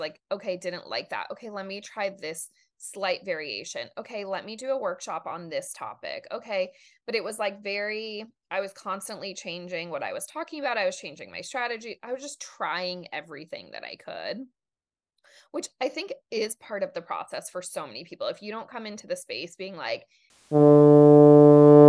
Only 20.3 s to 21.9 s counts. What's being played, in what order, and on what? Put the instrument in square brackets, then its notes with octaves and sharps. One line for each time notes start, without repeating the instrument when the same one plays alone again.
[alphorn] D3